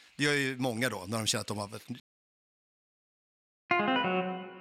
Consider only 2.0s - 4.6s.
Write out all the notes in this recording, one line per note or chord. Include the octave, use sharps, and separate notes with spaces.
F4
G#3
C4
B4
F#3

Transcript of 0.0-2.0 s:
Det gör ju många då, när de känner att de har...